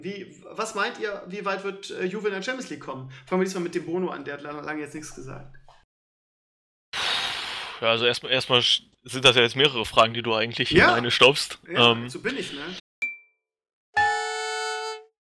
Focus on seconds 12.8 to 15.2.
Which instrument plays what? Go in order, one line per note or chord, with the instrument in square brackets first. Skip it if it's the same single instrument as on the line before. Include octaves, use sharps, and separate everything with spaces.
[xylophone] D7
[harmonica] A4 F#5 [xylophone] G#5 A6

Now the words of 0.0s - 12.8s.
Wie, was meint ihr, wie weit wird äh, Juve in der Champions League kommen? Fangen wir diesmal mit dem Bono an, der hat lange jetzt nichts gesagt. Ja, also erstmal erstmal sind das ja jetzt mehrere Fragen, die du eigentlich ja. in eine stopfst. Ja, ähm, so bin ich, ne?